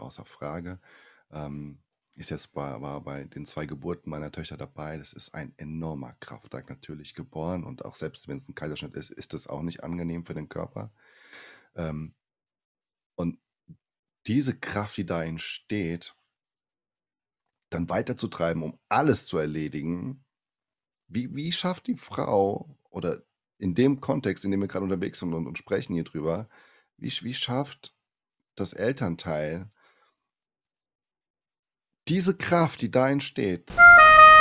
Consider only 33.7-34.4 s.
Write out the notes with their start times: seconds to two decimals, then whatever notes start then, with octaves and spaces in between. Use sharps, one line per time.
33.79 F5
33.98 D#5
34.18 D#5